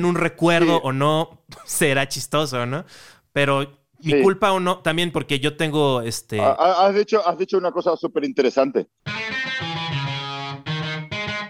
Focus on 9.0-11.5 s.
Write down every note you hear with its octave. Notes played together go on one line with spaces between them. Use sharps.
G#3
A3
C4
C4
E3
E3
C#3
C#3
D#3
D#3
G#3
G#3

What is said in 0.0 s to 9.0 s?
un recuerdo Sí. o no será chistoso, ¿no? Pero mi Sí. culpa o no, también porque yo tengo este... Ha- ha- Has dicho, has dicho una cosa súper interesante,